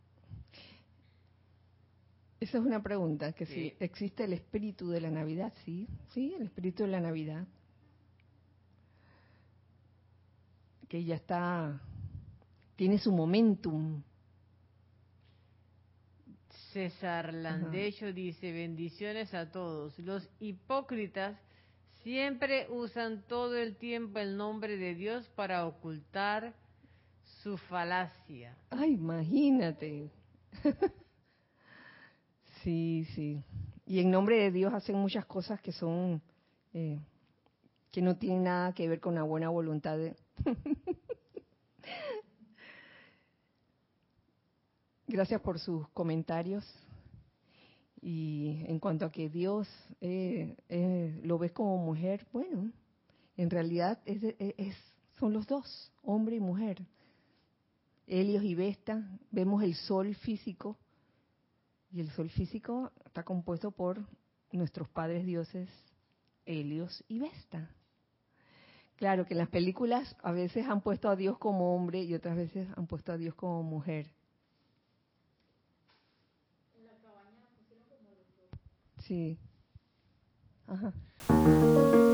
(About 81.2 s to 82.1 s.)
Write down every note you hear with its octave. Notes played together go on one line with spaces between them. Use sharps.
D#2
D#3
A#3
C#4
A#3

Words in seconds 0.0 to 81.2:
Esa es una pregunta, que si existe el espíritu de la Navidad, sí, sí, el espíritu de la Navidad. Que ya está, tiene su momentum. César Landecho dice, bendiciones a todos. Los hipócritas siempre usan todo el tiempo el nombre de Dios para ocultar su falacia. Ay, imagínate. Sí, sí. Y en nombre de Dios hacen muchas cosas que son, eh, que no tienen nada que ver con la buena voluntad de... Gracias por sus comentarios. Y en cuanto a que Dios eh, eh, lo ves como mujer, bueno, en realidad es, es, son los dos, hombre y mujer. Helios y Vesta, vemos el sol físico y el sol físico está compuesto por nuestros padres dioses Helios y Vesta. Claro que en las películas a veces han puesto a Dios como hombre y otras veces han puesto a Dios como mujer. En la cabaña pusieron como Sí. Ajá.